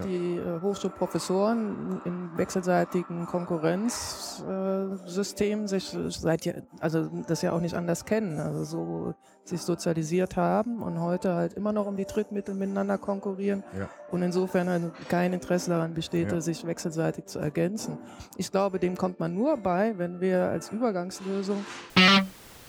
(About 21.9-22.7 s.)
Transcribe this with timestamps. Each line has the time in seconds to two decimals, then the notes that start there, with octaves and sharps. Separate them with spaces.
21.97 F#3
22.08 G3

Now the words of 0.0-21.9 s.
die äh, Hochschulprofessoren im wechselseitigen Konkurrenzsystem äh, sich seit also das ja auch nicht anders kennen, also so sich sozialisiert haben und heute halt immer noch um die Trittmittel miteinander konkurrieren ja. und insofern also kein Interesse daran besteht, sich wechselseitig zu ergänzen. Ich glaube, dem kommt man nur bei, wenn wir als Übergangslösung,